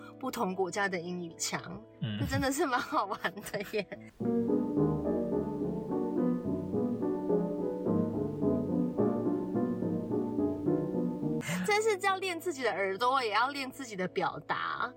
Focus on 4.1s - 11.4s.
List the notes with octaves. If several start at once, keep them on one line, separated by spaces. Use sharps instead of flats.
A#2 F#3 A#3
D3 G#3 B3 D4
D#2 D#3 G#3 D4
F#3 A#3 D#4 G#4 D5
D2 D3 G#3 D4
D2 D3 F3 G#3 D4
F#3 A#3 D4 F#4 A#4
F3 B3 F4
F#2 D#3 F#3 D4
A#2 G#3 B3
F#3 D4 F#4
F3 G#3 D4 G#4 D5
F#3 D4 G#4 B4
G#2 F3 A#3 D#4
D2 D3 G#3
F#2 D3 G#3 B3
F3 B3 D4
A#2 G#3 D4 F#4 D5
F#3 D4 F4
A#2 F#3 B3 F4
G#2 F3 A#3 D#4
A#2 G#3 D4 F#4
F#2 D3 F#3 D4 G#4
D#3 F#3 D4 F4 B4
F3 B3 D4
D#3 A#3 D4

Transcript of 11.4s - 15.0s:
真是要练自己的耳朵，也要练自己的表达。